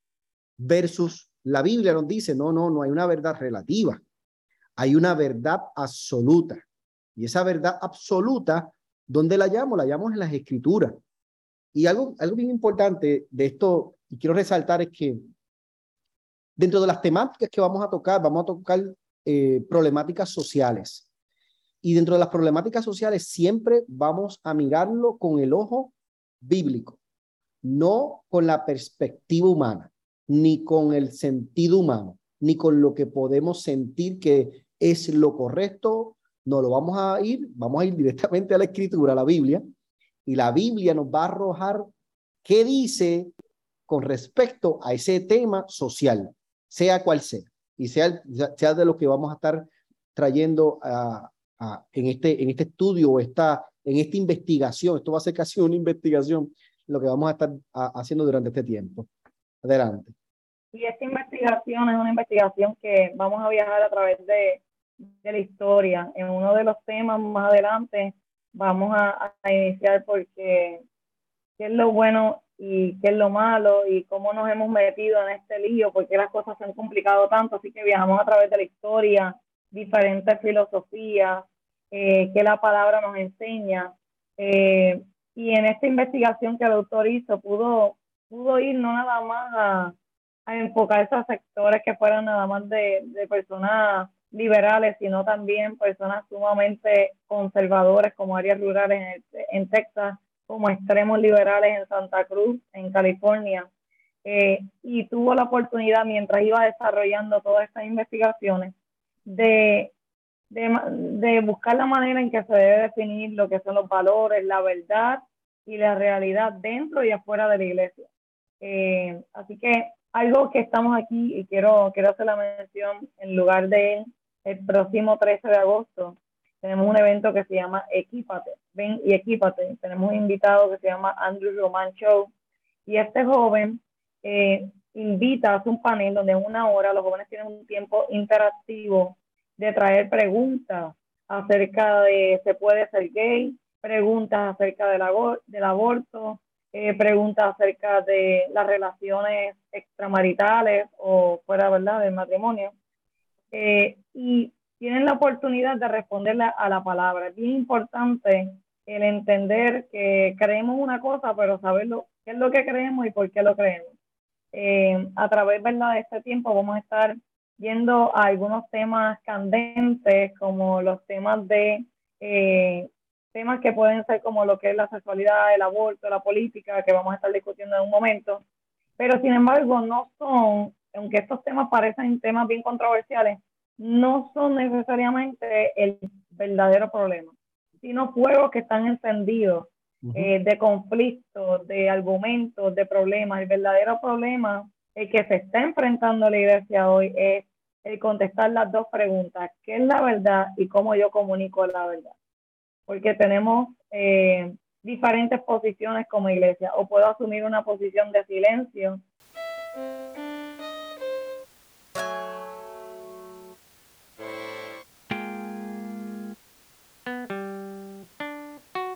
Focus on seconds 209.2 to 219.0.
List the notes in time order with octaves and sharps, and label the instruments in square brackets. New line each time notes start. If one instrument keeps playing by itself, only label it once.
[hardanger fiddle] E5
C4
D4
D#5
C5
[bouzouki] F#3 A3 F5 G#5
[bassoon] A2 [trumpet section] G3 D4 E4 [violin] C5 C#6
[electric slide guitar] G#3 A#3 F4 G#4 G5
[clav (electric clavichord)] B3
G3
D4
F#4